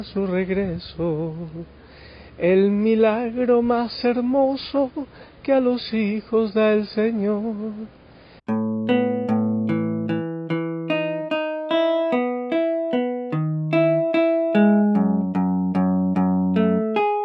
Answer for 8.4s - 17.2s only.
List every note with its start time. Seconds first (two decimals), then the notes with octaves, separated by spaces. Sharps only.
8.48 A2
8.89 B3
9.29 A2
9.69 E3
10.09 E3
10.50 E3
10.90 D#4
11.31 D#4
11.71 E4
12.12 B3
12.52 E4
12.93 B3
13.32 D#3
13.73 E4
14.14 E4
14.55 G#3
14.95 F#2
15.35 F#2
15.75 F#2
16.16 F#2
16.56 A3
16.96 G#4